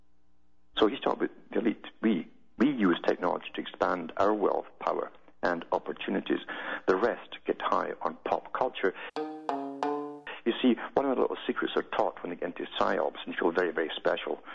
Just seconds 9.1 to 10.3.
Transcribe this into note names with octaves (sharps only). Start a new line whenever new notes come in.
D#3
C#3
D3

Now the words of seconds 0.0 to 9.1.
So he's talking about the elite. We, we use technology to expand our wealth, power, and opportunities. The rest get high on pop culture.